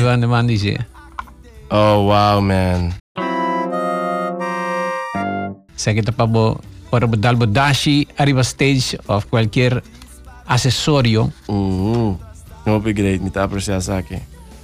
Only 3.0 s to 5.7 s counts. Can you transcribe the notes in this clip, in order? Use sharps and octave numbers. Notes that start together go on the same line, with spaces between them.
F3 F#3 C4 E4 B5
D#5 F5
C5 A#5 D6
G1 G2 F5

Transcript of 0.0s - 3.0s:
van man dice. Oh, wow, man.